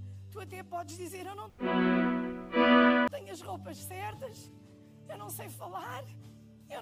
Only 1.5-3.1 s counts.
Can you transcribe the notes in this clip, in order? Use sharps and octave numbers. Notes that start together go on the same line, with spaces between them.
F#3 B3 E4
B3 E4 B4 D5